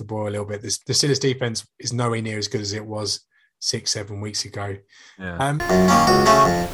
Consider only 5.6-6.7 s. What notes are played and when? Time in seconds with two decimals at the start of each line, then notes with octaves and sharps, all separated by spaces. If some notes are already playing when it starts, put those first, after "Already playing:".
Already playing: F4
5.70 F#2
5.88 D#3 A#3 C#4
6.07 C#2 F#4
6.26 C#3 A3 C#4
6.45 F2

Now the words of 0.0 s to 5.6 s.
the ball a little bit. This, the Steelers defense is nowhere near as good as it was six, seven weeks ago. Yeah. Um,